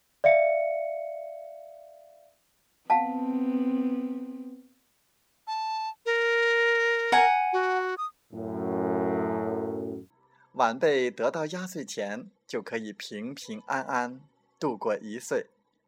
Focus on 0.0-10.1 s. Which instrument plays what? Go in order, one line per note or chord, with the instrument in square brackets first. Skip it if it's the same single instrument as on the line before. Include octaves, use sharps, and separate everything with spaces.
[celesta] D5 E5 F5 C#7
[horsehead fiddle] B3 C4 [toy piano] F5 F#5 A5
[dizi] A5
A#4
[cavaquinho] F#5 G#5 A#5
[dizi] F#4
D#6
[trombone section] F#2 A2